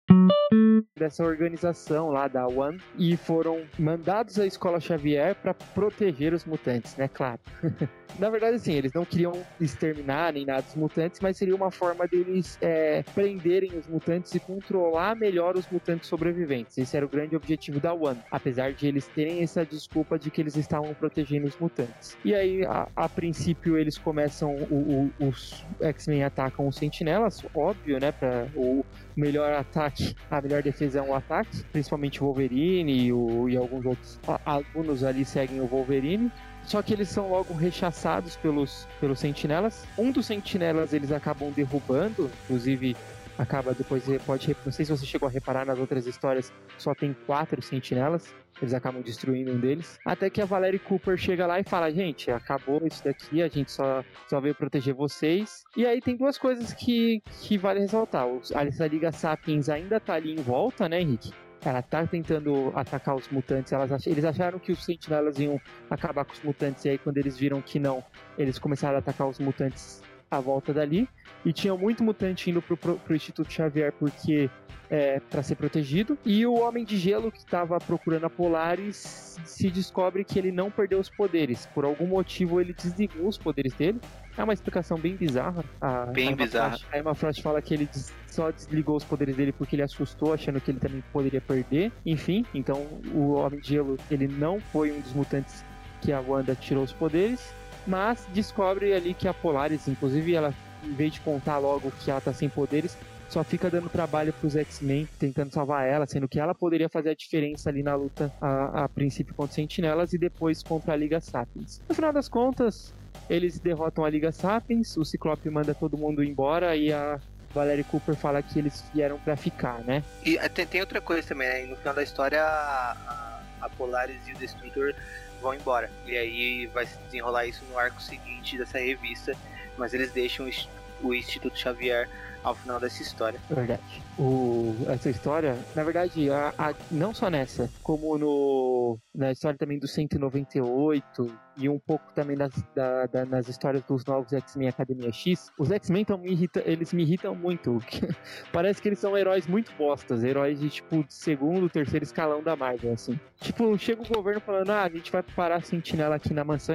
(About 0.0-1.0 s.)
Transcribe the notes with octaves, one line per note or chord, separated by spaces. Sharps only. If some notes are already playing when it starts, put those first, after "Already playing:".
F#3
D5
A3